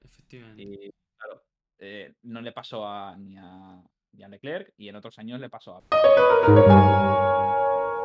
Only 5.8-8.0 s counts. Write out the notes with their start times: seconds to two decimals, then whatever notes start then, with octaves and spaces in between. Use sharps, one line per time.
5.92 D#5
6.04 C#5
6.17 B4
6.30 A#4
6.43 A#4
6.47 G#2
6.56 C#5
6.66 G2 G#5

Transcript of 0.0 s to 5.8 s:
Efectivamente. Y claro, eh, no le pasó a, ni, a, Leclerc y en otros años le pasó a